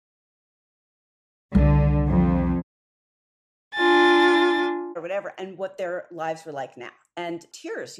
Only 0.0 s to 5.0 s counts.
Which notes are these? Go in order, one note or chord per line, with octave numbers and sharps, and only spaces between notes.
C2 D3 D#3
F2
D4 F4 G#5 A6